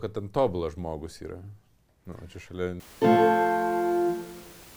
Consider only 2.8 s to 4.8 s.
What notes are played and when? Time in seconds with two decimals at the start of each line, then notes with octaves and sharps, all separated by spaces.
3.02 F3 A3 F4 A4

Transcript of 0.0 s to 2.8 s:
kad ten tobulas žmogus yra. Nu, čia šalia.